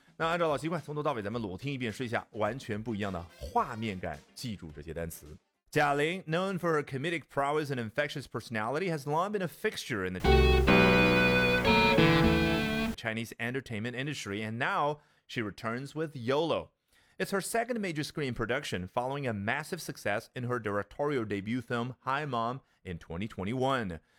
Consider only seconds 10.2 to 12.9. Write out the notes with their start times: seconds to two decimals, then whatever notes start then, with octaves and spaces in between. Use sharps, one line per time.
10.25 C2 D#3 A3 F#4 G4
10.68 B1 G#3 D#4 G4 B4 C#5
11.65 D#3 A3 A#3 C#5 A#5
11.98 A#1 D3 E3
12.24 D#2 D3 F#3 A3